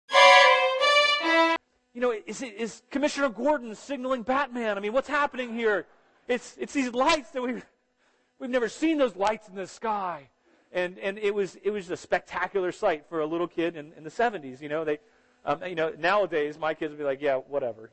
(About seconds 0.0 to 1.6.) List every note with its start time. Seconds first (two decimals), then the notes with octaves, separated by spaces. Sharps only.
0.13 C#5 D5 F#5 B5 C6 G#6
0.45 C5
0.79 D5
1.23 E4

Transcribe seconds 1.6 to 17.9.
You know, is, is Commissioner Gordon signaling Batman? I mean, what's happening here? It's, it's these lights that we've, we've never seen those lights in the sky. And, and it, was, it was a spectacular sight for a little kid in, in the 70s. You know, they, um, you know, nowadays my kids would be like, yeah, whatever.